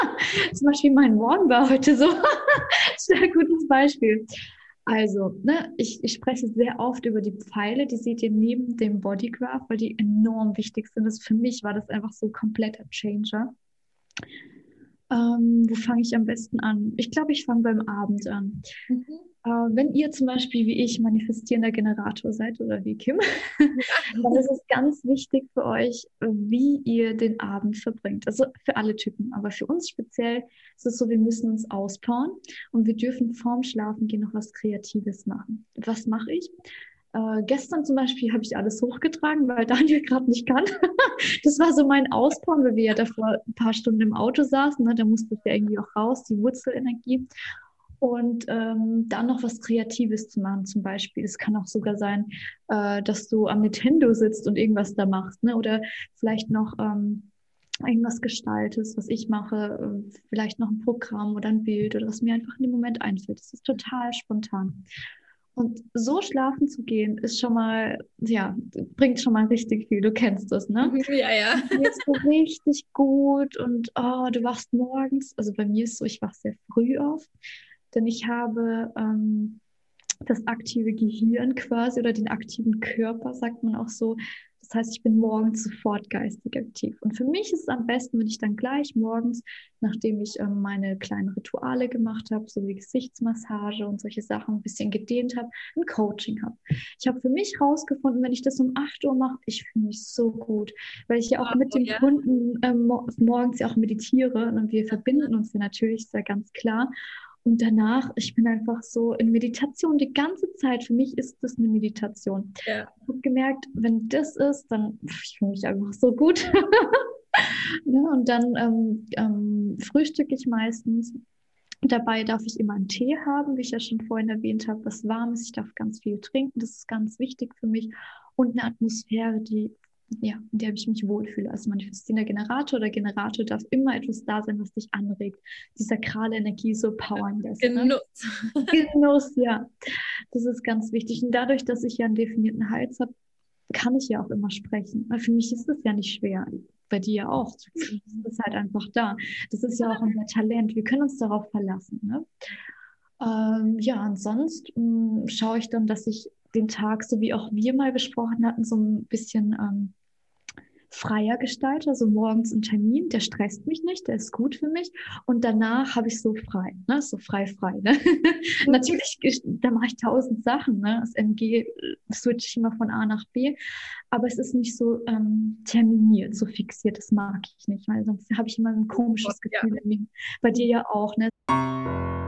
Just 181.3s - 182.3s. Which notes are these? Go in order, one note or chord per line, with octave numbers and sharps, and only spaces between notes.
C3 A#5 C#6
F1